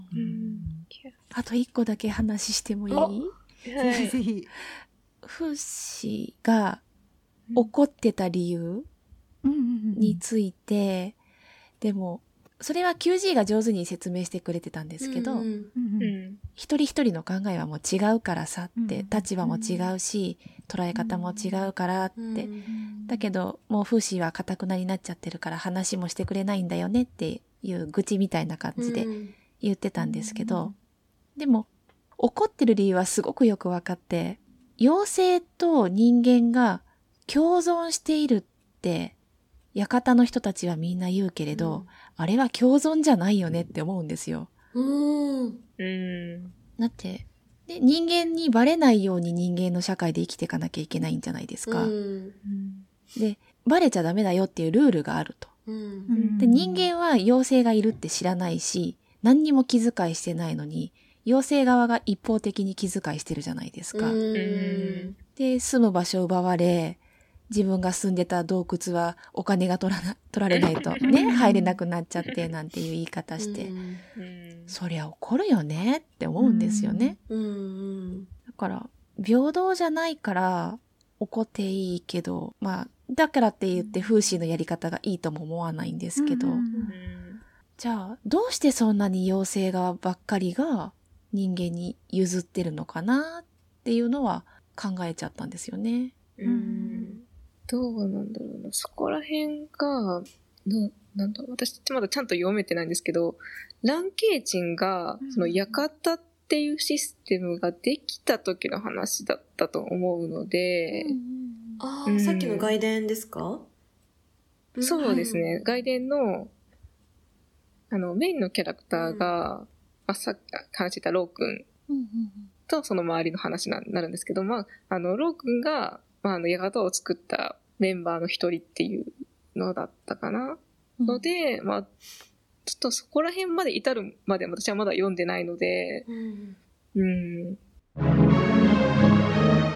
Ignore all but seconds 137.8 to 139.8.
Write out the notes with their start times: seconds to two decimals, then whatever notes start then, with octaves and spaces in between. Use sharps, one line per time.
137.95 D#2 C#3 E3 G#3
138.28 F#2 C#3 F#3 A3 C#5
138.61 D#2 C#3 G#3 C5
138.94 G#2 E3 G#3 C#5
139.27 E2 D#3 A3 D#5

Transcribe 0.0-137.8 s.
うんあと一個だけ話してもいい？おはぜひいぜひ。フーシーが怒ってた理由について、でも、それは QG が上手に説明してくれてたんですけど、うんうんうん。うん一人一人の考えはもう違うからさって、うん。立場も違うし、捉え方も違うからって、うん。だけど、もうフーシーは堅くなになっちゃってるから話もしてくれないんだよねっていう愚痴みたいな感じでうん。言ってたんですけど、でも、怒ってる理由はすごくよくわかって、妖精と人間が共存しているって、館の人たちはみんな言うけれど、あれは共存じゃないよねって思うんですよ。うん。うんだって、で、人間にバレないように人間の社会で生きていかなきゃいけないんじゃないですか。うん。で、バレちゃダメだよっていうルールがあると。うん。で、人間は妖精がいるって知らないし、何にも気遣いしてないのに、妖精側が一方的に気遣いしてるじゃないですか。うん。で、住む場所を奪われ、自分が住んでた洞窟はお金が取らな、取られないと ね、入れなくなっちゃって、なんていう言い方して、そりゃ怒るよねって思うんですよね。うん。だから、平等じゃないから怒っていいけど、まあ、だからって言って風刺のやり方がいいとも思わないんですけど、じゃあ、どうしてそんなに妖精側ばっかりが人間に譲ってるのかなっていうのは考えちゃったんですよね。うんどうなんだろうな。そこら辺が、ななんだ私まだちゃんと読めてないんですけど、ランケーチンが、その館っていうシステムができた時の話だったと思うので、ああ、うん。さっきの外伝ですか？そうですね。外伝の、あの、メインのキャラクターが、まあ、さっき話してたロー君とその周りの話にななるんですけど、まあ、あの、ロー君が、まあ、あの、館を作ったメンバーの一人っていうのだったかな、ので、まあ、ちょっとそこら辺まで至るまで私はまだ読んでないので、うん。うん。